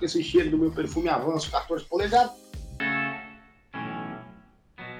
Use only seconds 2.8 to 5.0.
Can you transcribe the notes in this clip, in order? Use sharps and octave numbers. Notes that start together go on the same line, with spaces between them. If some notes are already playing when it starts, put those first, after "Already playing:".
Already playing: C#3 A3 C#4 F#4 A4
B1 A2 E3 C#4
B2 F#3 B3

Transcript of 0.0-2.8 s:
Com esse cheiro do meu perfume avanço, 14 polegadas.